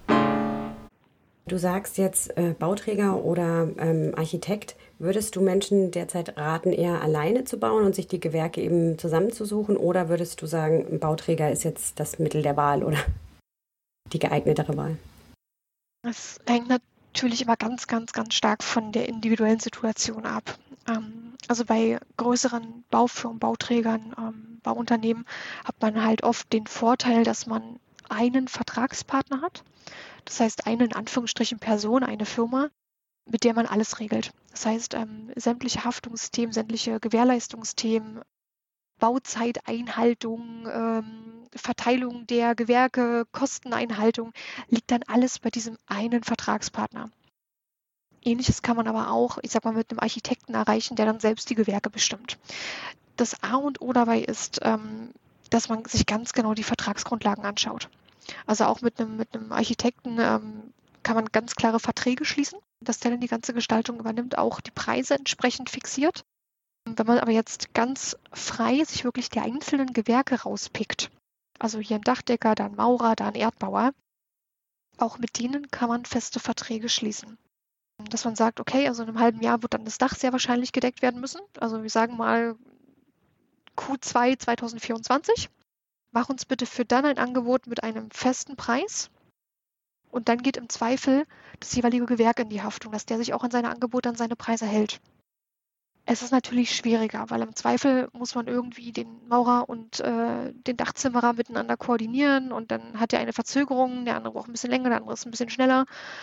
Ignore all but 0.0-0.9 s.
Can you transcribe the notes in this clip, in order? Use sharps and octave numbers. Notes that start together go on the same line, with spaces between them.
A2 C#3 D4 C6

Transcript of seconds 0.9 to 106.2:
Du sagst jetzt äh, Bauträger oder ähm, Architekt. Würdest du Menschen derzeit raten, eher alleine zu bauen und sich die Gewerke eben zusammenzusuchen? Oder würdest du sagen, ein Bauträger ist jetzt das Mittel der Wahl oder die geeignetere Wahl? Es hängt natürlich immer ganz, ganz, ganz stark von der individuellen Situation ab. Ähm, also bei größeren Baufirmen, Bauträgern, ähm, Bauunternehmen hat man halt oft den Vorteil, dass man einen Vertragspartner hat. Das heißt, eine in Anführungsstrichen Person, eine Firma, mit der man alles regelt. Das heißt, ähm, sämtliche Haftungsthemen, sämtliche Gewährleistungsthemen, Bauzeiteinhaltung, ähm, Verteilung der Gewerke, Kosteneinhaltung, liegt dann alles bei diesem einen Vertragspartner. Ähnliches kann man aber auch, ich sag mal, mit einem Architekten erreichen, der dann selbst die Gewerke bestimmt. Das A und O dabei ist, ähm, dass man sich ganz genau die Vertragsgrundlagen anschaut. Also auch mit einem, mit einem Architekten ähm, kann man ganz klare Verträge schließen, dass der dann die ganze Gestaltung übernimmt, auch die Preise entsprechend fixiert. Wenn man aber jetzt ganz frei sich wirklich die einzelnen Gewerke rauspickt, also hier ein Dachdecker, da ein Maurer, da ein Erdbauer, auch mit denen kann man feste Verträge schließen. Dass man sagt, okay, also in einem halben Jahr wird dann das Dach sehr wahrscheinlich gedeckt werden müssen. Also wir sagen mal Q2 2024. Mach uns bitte für dann ein Angebot mit einem festen Preis. Und dann geht im Zweifel das jeweilige Gewerk in die Haftung, dass der sich auch an seine Angebote, an seine Preise hält. Es ist natürlich schwieriger, weil im Zweifel muss man irgendwie den Maurer und äh, den Dachzimmerer miteinander koordinieren und dann hat der eine Verzögerung, der andere braucht ein bisschen länger, der andere ist ein bisschen schneller.